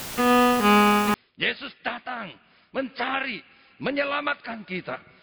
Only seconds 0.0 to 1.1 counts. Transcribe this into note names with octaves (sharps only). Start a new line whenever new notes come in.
B3
G#3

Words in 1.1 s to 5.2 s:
Yesus datang mencari, menyelamatkan kita